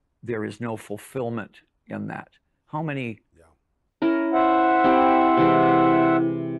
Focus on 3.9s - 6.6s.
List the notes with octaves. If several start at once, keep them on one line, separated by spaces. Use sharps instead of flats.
C#4 E4 A#4
C5 E5 F#5
C4 E4 G4
C3 E3 G#3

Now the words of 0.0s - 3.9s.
there is no fulfillment in that. How many Yeah.